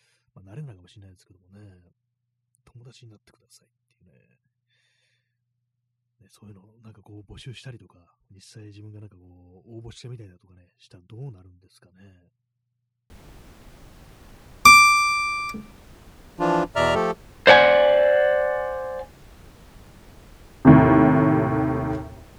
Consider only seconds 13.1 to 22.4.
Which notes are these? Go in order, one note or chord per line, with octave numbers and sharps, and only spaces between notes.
D6
E3 F3 D4 F4
E2 B2 D5 E5 A#5 F6
F3 A3 G4 A4
C5 D5 F#5 G#5
D#2 A2 C3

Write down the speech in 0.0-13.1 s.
まあ、慣れないかもしれないですけどもね、友達になってくださいっていうね、ね、そういうのをなんかこう募集したりとか、実際自分がなんかこう応募してみたりだとかね、したらどうなるんですかね。